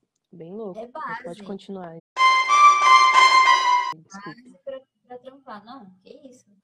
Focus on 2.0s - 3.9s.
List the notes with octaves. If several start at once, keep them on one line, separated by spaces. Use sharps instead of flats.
C6
D6
C6
C6
B5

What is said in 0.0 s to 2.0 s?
Bem louco. É base. pode continuar.